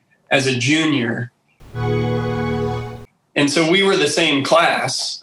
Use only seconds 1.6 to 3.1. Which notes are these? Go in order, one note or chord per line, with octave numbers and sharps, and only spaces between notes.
D#2 A#2 G#4 B4 F#5 C#6